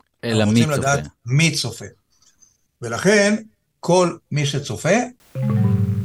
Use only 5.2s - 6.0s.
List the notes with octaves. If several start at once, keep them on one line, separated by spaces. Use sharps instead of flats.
C3
G#3
A2
F#3
G2